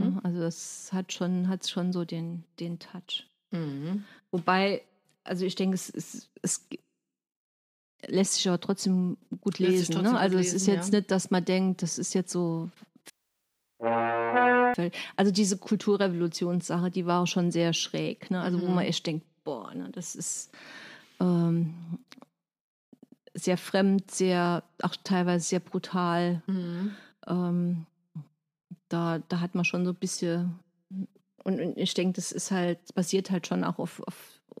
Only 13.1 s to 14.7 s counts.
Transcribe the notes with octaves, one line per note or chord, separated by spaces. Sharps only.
A#2
B3